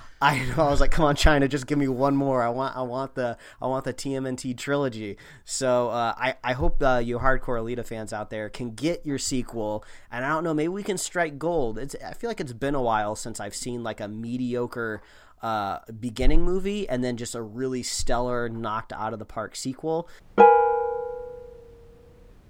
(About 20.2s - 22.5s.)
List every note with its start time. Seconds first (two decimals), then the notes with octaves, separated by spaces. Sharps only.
20.38 A#4 B4 G#5